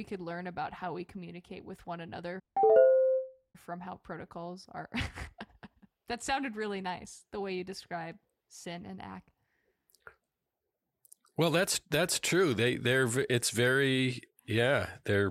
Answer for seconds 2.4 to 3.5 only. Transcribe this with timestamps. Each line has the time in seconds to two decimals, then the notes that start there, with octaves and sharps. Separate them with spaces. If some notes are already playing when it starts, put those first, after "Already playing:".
2.57 G5
2.63 A4
2.70 E5
2.76 C5